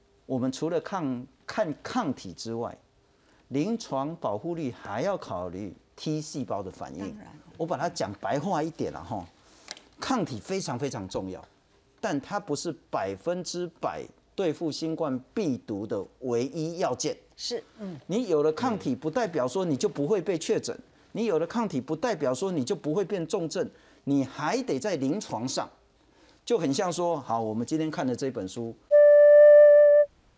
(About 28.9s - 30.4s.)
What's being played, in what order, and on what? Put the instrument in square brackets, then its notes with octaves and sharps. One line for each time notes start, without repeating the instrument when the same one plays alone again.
[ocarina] D5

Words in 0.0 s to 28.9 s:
我们除了抗看抗体之外，临床保护率还要考虑 T 细胞的反应。我把它讲白话一点了哈，抗体非常非常重要，但它不是百分之百对付新冠病毒的唯一要件。是，嗯，你有了抗体，不代表说你就不会被确诊；你有了抗体，不代表说你就不会变重症。你还得在临床上，就很像说，好，我们今天看的这本书。